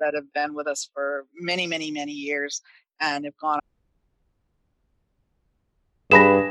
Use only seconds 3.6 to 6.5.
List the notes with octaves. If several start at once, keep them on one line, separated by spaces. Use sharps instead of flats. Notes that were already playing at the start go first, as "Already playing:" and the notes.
G2 G#4 B4 B5 A#6 E7